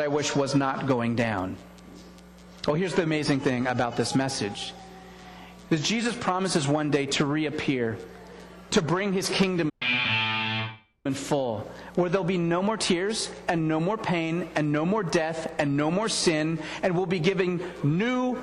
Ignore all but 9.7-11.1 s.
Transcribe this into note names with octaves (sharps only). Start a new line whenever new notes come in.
B2
B2
A2